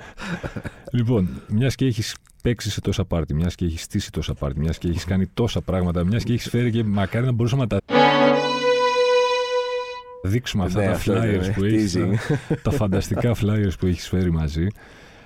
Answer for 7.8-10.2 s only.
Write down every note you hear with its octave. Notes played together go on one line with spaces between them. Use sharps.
D3 B3 C#4 D4
B4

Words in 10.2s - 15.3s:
δείξουμε αυτά ναι, τα flyers που έχεις. τα φανταστικά flyers που έχεις φέρει μαζί.